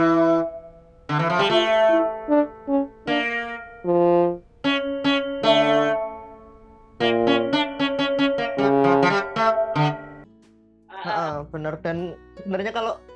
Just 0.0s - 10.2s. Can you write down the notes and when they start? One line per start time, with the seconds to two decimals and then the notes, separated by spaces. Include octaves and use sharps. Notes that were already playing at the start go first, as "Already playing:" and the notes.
Already playing: E3 E4
1.09 D3
1.19 E3
1.30 F3
1.39 G3
1.50 A3 F4
1.89 E4
2.29 D4
2.68 C#4
3.07 A#3 D4
3.85 F3
4.64 C#4
5.04 C#4
5.43 D3 A3
7.00 A#2 A#3
7.27 C#4
7.53 D4
7.79 C#4
7.99 C#4
8.19 C#4
8.38 A#3
8.58 C#3 G3
8.84 F3
9.03 F3
9.10 G3
9.36 A3
9.75 D3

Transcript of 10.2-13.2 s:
Heeh. Heeh, bener dan sebenarnya kalau